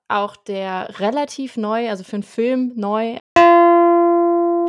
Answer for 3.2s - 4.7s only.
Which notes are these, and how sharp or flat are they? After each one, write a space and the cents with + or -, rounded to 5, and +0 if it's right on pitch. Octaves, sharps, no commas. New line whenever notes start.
F4 -30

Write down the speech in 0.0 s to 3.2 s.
auch der relativ neu, also für einen Film neu,